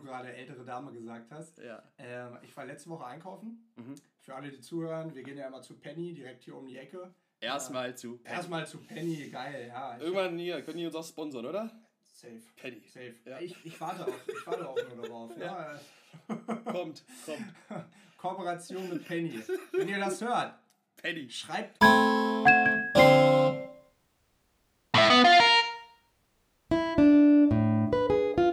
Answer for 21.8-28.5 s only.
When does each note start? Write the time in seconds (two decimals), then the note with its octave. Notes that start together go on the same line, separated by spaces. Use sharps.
21.81 A3 C4 B5 G#6
22.45 F#5 G#6 E7
22.66 G#6
22.95 D3 F3 C4 D5 C7
24.95 A2 E5
25.10 B3
25.24 F4
25.40 A#4
26.71 E4
26.98 D4
27.51 A2
27.93 B4
28.10 G#4
28.38 F4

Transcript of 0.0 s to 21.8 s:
gerade ältere Dame gesagt hast. Ja. Ähm, ich war letzte Woche einkaufen. Mhm. Für alle, die zuhören, wir gehen ja immer zu Penny, direkt hier um die Ecke. Erstmal zu. Erstmal zu Penny, geil, ja. Irgendwann hier, können die uns auch sponsern, oder? safe. Penny. Safe. Ja. Ich, ich, warte auch, ich warte auch nur darauf. Ja. Kommt, kommt. Kooperation mit Penny. Wenn ihr das hört, Penny. schreibt